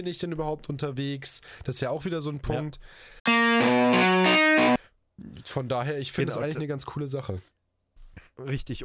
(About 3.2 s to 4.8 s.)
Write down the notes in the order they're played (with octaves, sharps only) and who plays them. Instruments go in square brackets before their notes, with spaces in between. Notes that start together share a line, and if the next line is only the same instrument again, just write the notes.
[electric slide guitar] A#3
B2
F#3
D#4
B2